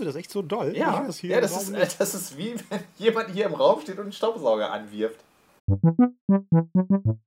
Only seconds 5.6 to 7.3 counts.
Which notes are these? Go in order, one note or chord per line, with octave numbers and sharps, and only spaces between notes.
G2
E3
B3
G3
E3
F#3
G3
A2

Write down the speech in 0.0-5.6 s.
das echt so doll? Ja, hier ja das, ist, äh, das ist wie wenn jemand hier im Raum steht und einen Staubsauger anwirft.